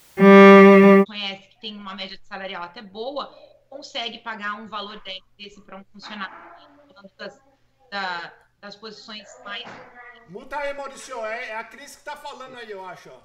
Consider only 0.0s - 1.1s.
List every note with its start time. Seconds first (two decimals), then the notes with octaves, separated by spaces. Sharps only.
0.21 G3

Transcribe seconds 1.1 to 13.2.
conhece, que tem uma média salarial até boa, consegue pagar um valor desse para um funcionário? Das, da, das posições mais. Muta aí, Maurício. É, é a Cris que tá falando aí, eu acho.